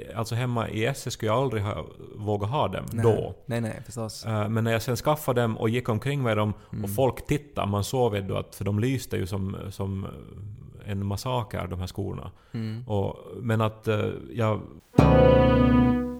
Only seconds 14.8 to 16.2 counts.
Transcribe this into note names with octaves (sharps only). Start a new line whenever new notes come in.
C#2 B2 D#3 A3 B3 C#4 C5 D5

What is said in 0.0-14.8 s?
alltså hemma i Esse, skulle jag aldrig ha vågat ha dem Nej. då. Nej, nej, förstås. Eh, Men när jag sen skaffade dem och gick omkring med dem Mm. och folk tittade, man såg vet du att för de lyste ju som, som en massaker de här skorna. Mm. Och, men att eh, jag